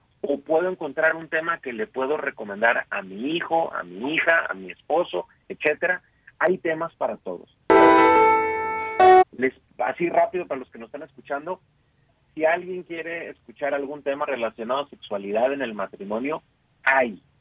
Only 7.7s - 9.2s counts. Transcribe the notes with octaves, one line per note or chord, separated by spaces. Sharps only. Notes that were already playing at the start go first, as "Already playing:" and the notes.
Already playing: E4 G4 A4 B4
B4
A4
A4
F#4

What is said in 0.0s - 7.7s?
o puedo encontrar un tema que le puedo recomendar a mi hijo, a mi hija, a mi esposo, etcétera. Hay temas para todos.